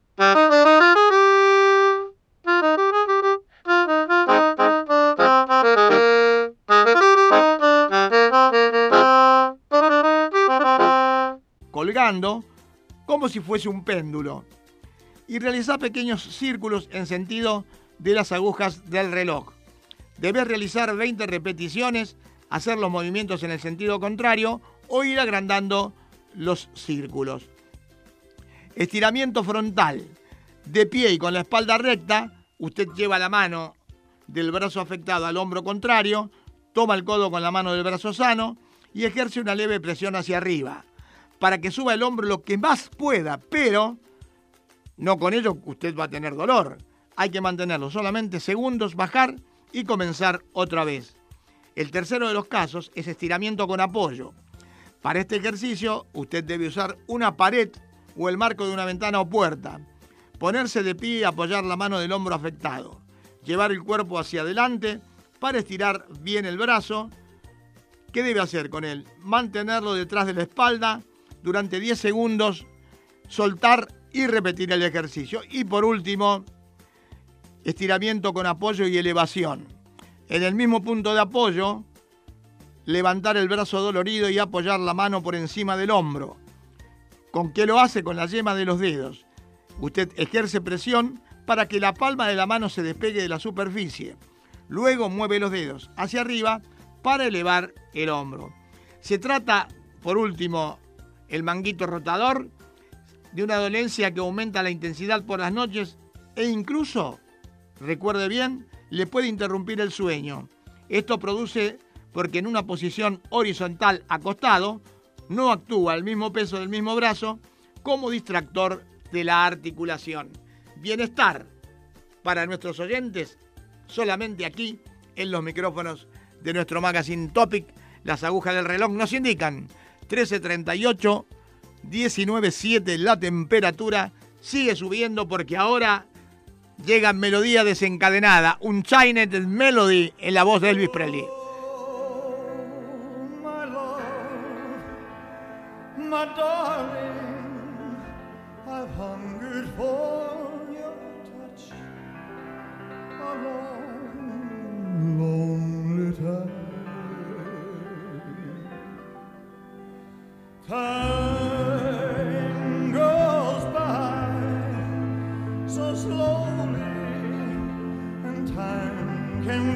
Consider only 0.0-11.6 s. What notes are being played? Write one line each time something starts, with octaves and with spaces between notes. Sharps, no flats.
G3
D#4
D4
D#4
F4
G#4
G4
F4
D#4
G4
G#4
G4
G4
F4
D#4
F4
G#3 C4 D#4
G#3 C4 D#4
D4
F3 G#3 C4
C4
A#3
G#3
D#3 G3 A#3
G#3
A#3
F4
G4
G4
G#3 C4 D#4
D4
G3
A#3
C4
A#3
A#3
F3 G#3 C4
D4
D#4
D4
D#4
G4
C4
D4
C4
F3 G#3 C4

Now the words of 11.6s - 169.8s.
colgando como si fuese un péndulo y realiza pequeños círculos en sentido de las agujas del reloj. Debes realizar 20 repeticiones, hacer los movimientos en el sentido contrario o ir agrandando los círculos. Estiramiento frontal. De pie y con la espalda recta, usted lleva la mano del brazo afectado al hombro contrario, toma el codo con la mano del brazo sano y ejerce una leve presión hacia arriba para que suba el hombro lo que más pueda, pero no con ello usted va a tener dolor. Hay que mantenerlo solamente segundos, bajar y comenzar otra vez. El tercero de los casos es estiramiento con apoyo. Para este ejercicio usted debe usar una pared o el marco de una ventana o puerta. Ponerse de pie y apoyar la mano del hombro afectado. Llevar el cuerpo hacia adelante para estirar bien el brazo. ¿Qué debe hacer con él? Mantenerlo detrás de la espalda durante 10 segundos, soltar y repetir el ejercicio. Y por último, estiramiento con apoyo y elevación. En el mismo punto de apoyo, levantar el brazo dolorido y apoyar la mano por encima del hombro. ¿Con qué lo hace? Con la yema de los dedos. Usted ejerce presión para que la palma de la mano se despegue de la superficie. Luego mueve los dedos hacia arriba para elevar el hombro. Se trata, por último, el manguito rotador, de una dolencia que aumenta la intensidad por las noches e incluso, recuerde bien, le puede interrumpir el sueño. Esto produce porque en una posición horizontal acostado no actúa el mismo peso del mismo brazo como distractor de la articulación. Bienestar para nuestros oyentes solamente aquí en los micrófonos de nuestro magazine Topic. Las agujas del reloj nos indican 1338, 19.7 la temperatura. Sigue subiendo porque ahora llega Melodía Desencadenada, un Chinese Melody en la voz de Elvis Presley. Can